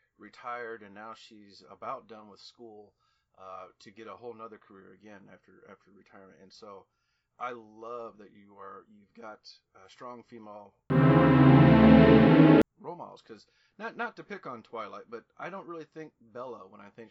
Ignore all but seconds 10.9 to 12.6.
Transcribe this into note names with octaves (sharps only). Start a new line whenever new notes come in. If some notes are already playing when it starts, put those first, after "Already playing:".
Already playing: D#2 C#3 E3 C4
A3
C4
E2 D#3 A3 C#4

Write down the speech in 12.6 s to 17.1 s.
role models because not not to pick on Twilight, but I don't really think Bella when I think